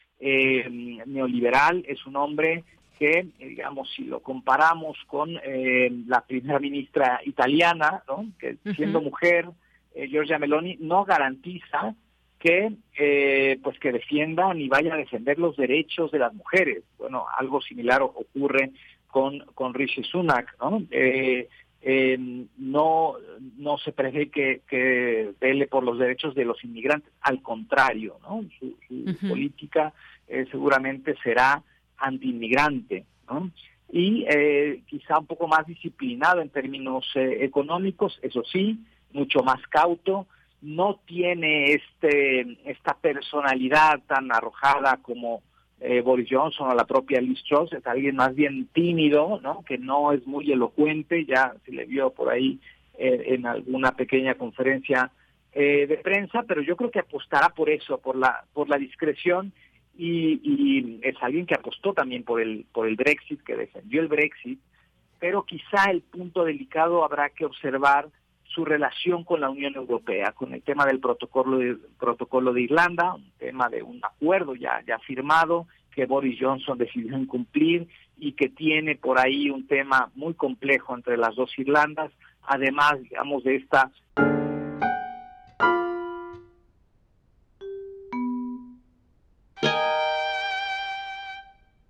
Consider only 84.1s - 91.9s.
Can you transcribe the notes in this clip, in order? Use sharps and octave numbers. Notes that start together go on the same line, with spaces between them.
D#2 D3 D4 G#4 F6
F#5 G5
F4 B5 D6 F6
G4
B3
A#4 D#5 G5 G#5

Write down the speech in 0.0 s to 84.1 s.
eh, neoliberal, es un hombre que, digamos, si lo comparamos con eh, la primera ministra italiana, ¿no? que siendo mujer, eh, Giorgia Meloni, no garantiza que eh, pues que defienda ni vaya a defender los derechos de las mujeres. Bueno, algo similar ocurre con, con Rishi Sunak, ¿no? no, no se prevé que, que vele por los derechos de los inmigrantes, al contrario, ¿no? Su, política seguramente será antiinmigrante, ¿no? Y eh, quizá un poco más disciplinado en términos eh, económicos, eso sí, mucho más cauto, no tiene este esta personalidad tan arrojada como eh, Boris Johnson o la propia Liz Truss, es alguien más bien tímido, ¿no? Que no es muy elocuente, ya se le vio por ahí en alguna pequeña conferencia de prensa, pero yo creo que apostará por eso, por la por la discreción y, es alguien que apostó también por el, por el Brexit, que defendió el Brexit, pero quizá el punto delicado habrá que observar su relación con la Unión Europea, con el tema del protocolo de, protocolo de Irlanda, un tema de un acuerdo ya, ya firmado que Boris Johnson decidió incumplir y que tiene por ahí un tema muy complejo entre las dos Irlandas, además, digamos, de esta